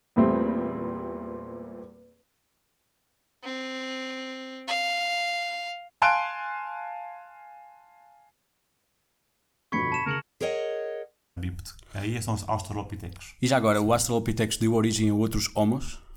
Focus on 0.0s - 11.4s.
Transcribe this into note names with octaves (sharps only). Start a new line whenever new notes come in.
E2 A#2 G3 A3 C4
C4
F5
F5 G#5 A5 C6 F#6 D7
G1 F2 B2 B5 C#6 G#6 C#7
A5 E7
C#3 A#4 C#7 F#7
G#4 A#4 C#5 D#5 F#5